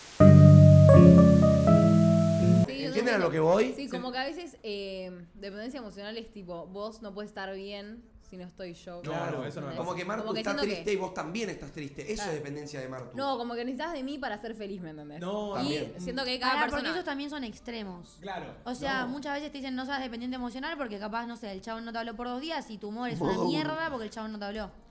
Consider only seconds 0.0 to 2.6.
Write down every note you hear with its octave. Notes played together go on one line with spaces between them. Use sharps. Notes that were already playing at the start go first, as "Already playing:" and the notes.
G2 D3 F#3 D#5
C#5
F2 C#3 F3 G#3 D5
D5
D#5
G#2 E3 G#3 E5
A2 F3 G#3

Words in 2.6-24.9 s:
pero- Sí, ¿Entienden a lo que voy? Sí, como que a veces eh, dependencia emocional es tipo, vos no puedes estar bien si no estoy yo. Claro, eso no me. Como que Martu Como que está triste que- y vos también estás triste. Eso Claro. es dependencia de Martu. No, como que necesitas de mí para ser feliz, ¿me entendés? No, y También. siento que cada porque persona... esos también son extremos. Claro. O sea, No. muchas veces te dicen no seas dependiente emocional porque capaz, no sé, el chabón no te habló por dos días y tu humor es una mierda porque el chabón no te habló.